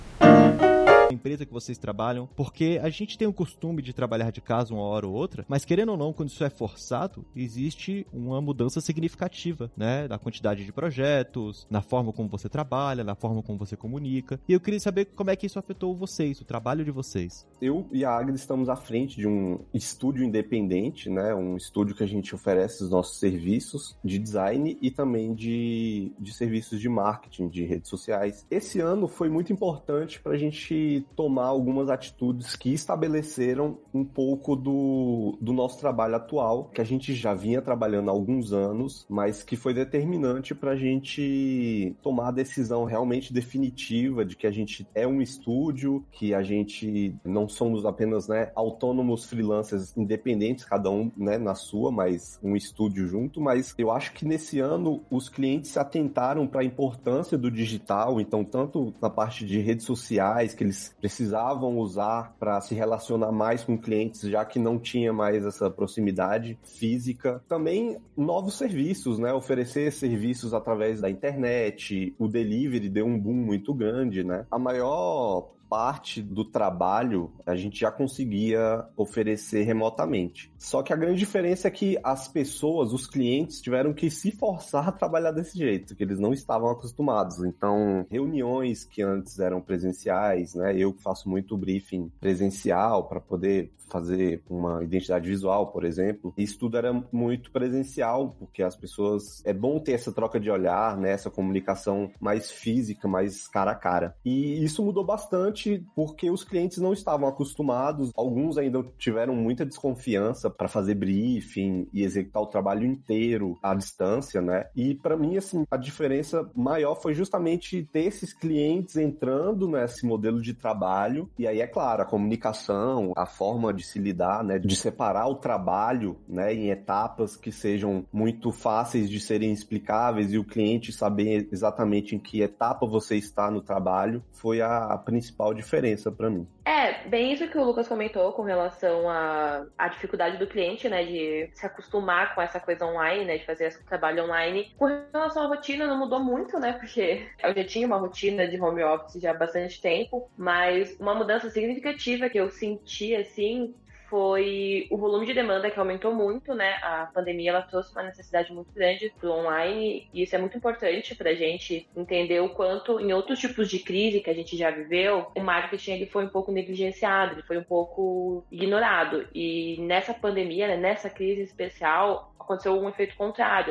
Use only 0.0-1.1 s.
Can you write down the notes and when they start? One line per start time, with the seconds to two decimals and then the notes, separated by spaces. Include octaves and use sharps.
0.21 A2 D#3 A#3 D4 D#4 F4
0.59 D#4 F#4
0.87 G#4 A#4 C#5 D5 F5